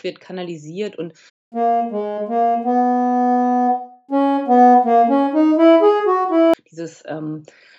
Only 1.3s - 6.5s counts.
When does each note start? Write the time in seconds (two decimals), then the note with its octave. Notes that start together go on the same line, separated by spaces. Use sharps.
1.54 A#3
1.91 G#3
2.28 A#3
2.64 B3
4.11 C#4
4.48 B3
4.85 A#3
5.09 C#4
5.34 D#4
5.58 E4
5.82 G#4
6.07 F#4
6.31 E4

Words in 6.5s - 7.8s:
dieses ähm,